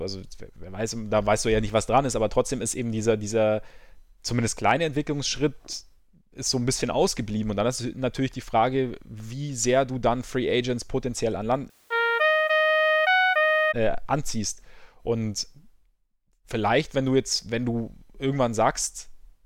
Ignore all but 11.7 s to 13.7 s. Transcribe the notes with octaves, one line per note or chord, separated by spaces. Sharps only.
A#4
D#5
D#5
F#5
D#5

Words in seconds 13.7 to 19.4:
äh, anziehst. Und vielleicht, wenn du jetzt, wenn du irgendwann sagst,